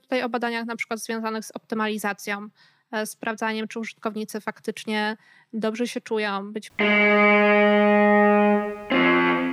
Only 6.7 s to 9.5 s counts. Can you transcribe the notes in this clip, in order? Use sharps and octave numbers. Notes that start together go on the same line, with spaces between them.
G#3
F3 C4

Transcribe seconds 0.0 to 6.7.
tutaj o badaniach na przykład związanych z optymalizacją, e, sprawdzaniem, czy użytkownicy faktycznie dobrze się czują, być